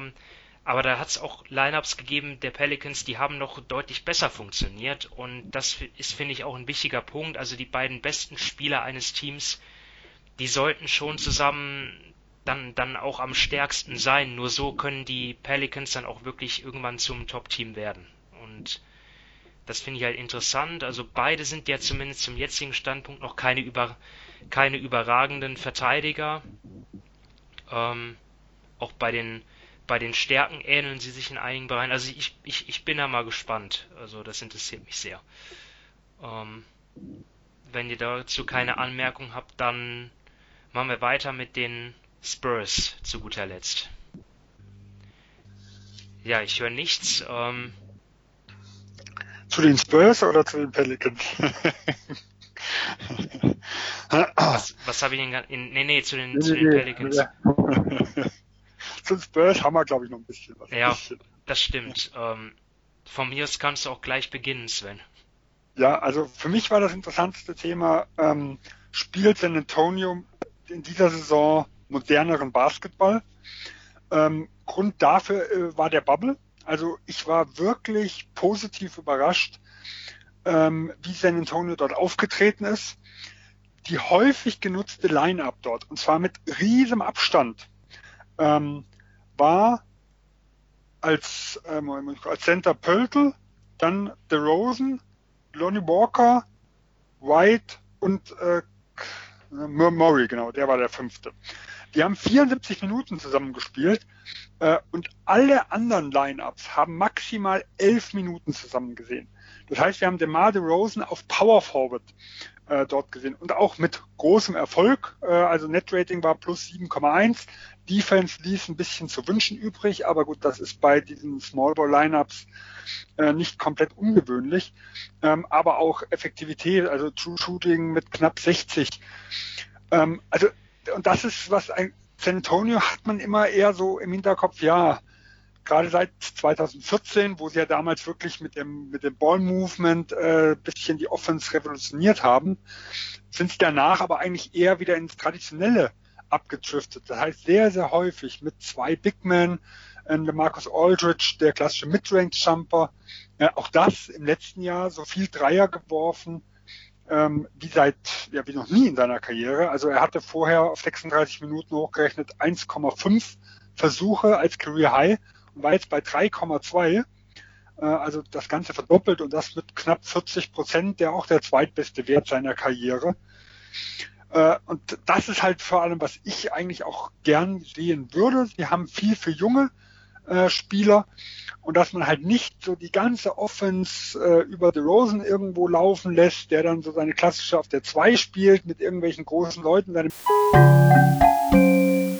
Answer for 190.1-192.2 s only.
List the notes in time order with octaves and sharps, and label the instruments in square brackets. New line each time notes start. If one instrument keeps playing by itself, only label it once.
[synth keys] G#4 G#5 B5
[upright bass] C#3 F3 [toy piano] F4 F#4 F#5 [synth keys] D5 G#5 G6
[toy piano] C#4 F#5
[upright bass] C#4 [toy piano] F5 F#5 A5 [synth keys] G#5
[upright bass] F#3 [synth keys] C#4 C5 D7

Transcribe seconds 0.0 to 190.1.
Ähm, aber da hat es auch Lineups gegeben der Pelicans, die haben noch deutlich besser funktioniert. Und das ist, finde ich, auch ein wichtiger Punkt. Also die beiden besten Spieler eines Teams, die sollten schon zusammen dann, dann auch am stärksten sein. Nur so können die Pelicans dann auch wirklich irgendwann zum Top-Team werden. Und das finde ich halt interessant. Also beide sind ja zumindest zum jetzigen Standpunkt noch keine, über, keine überragenden Verteidiger. Ähm, auch bei den, bei den Stärken ähneln sie sich in einigen Bereichen. Also ich, ich, ich bin da mal gespannt. Also das interessiert mich sehr. Ähm, wenn ihr dazu keine Anmerkung habt, dann machen wir weiter mit den Spurs zu guter Letzt. Ja, ich höre nichts. Ähm, zu den Spurs oder zu den Pelicans? was was habe ich denn in, nee, nee, zu den, nee, zu den nee, Pelicans. Ja. zu den Spurs haben wir, glaube ich, noch ein bisschen was. Ja, bisschen. das stimmt. Ähm, von mir aus kannst du auch gleich beginnen, Sven. Ja, also für mich war das interessanteste Thema, ähm, spielt San Antonio in dieser Saison moderneren Basketball. Ähm, Grund dafür äh, war der Bubble. Also ich war wirklich positiv überrascht, ähm, wie San Antonio dort aufgetreten ist. Die häufig genutzte Line-Up dort, und zwar mit riesem Abstand, ähm, war als, ähm, als Center Pöltl, dann DeRozan, Lonnie Walker, White und äh, Murray, genau, der war der fünfte. Die haben 74 Minuten zusammengespielt äh, und alle anderen Lineups haben maximal elf Minuten zusammen gesehen. Das heißt, wir haben DeMar DeRozan auf Power Forward äh, dort gesehen und auch mit großem Erfolg. Äh, also Net Rating war plus 7,1. Defense ließ ein bisschen zu wünschen übrig, aber gut, das ist bei diesen Small Ball Lineups äh, nicht komplett ungewöhnlich. Ähm, aber auch Effektivität, also True Shooting mit knapp 60. Ähm, also und das ist was ein San Antonio hat man immer eher so im Hinterkopf, ja, gerade seit 2014, wo sie ja damals wirklich mit dem, mit dem Ball-Movement äh, bisschen die Offense revolutioniert haben, sind sie danach aber eigentlich eher wieder ins Traditionelle abgedriftet. Das heißt sehr, sehr häufig mit zwei Big Men, äh, Marcus Aldridge, der klassische Midrange-Jumper, äh, auch das im letzten Jahr so viel Dreier geworfen, ähm, wie seit, ja, wie noch nie in seiner Karriere. Also er hatte vorher auf 36 Minuten hochgerechnet 1,5 Versuche als Career High und war jetzt bei 3,2. Äh, also das Ganze verdoppelt und das mit knapp 40 Prozent, der auch der zweitbeste Wert seiner Karriere. Äh, und das ist halt vor allem, was ich eigentlich auch gern sehen würde. Sie haben viel für junge äh, Spieler und dass man halt nicht so die ganze Offense äh, über The Rosen irgendwo laufen lässt, der dann so seine klassische auf der 2 spielt, mit irgendwelchen großen Leuten seine